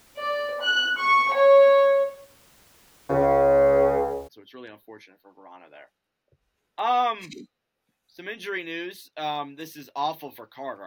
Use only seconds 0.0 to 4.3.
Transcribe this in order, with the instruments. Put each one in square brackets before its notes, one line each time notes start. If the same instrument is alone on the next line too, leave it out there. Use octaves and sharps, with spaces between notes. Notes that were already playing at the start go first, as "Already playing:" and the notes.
[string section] D5
F#6
C#6
C#5
[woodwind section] C#2 C#3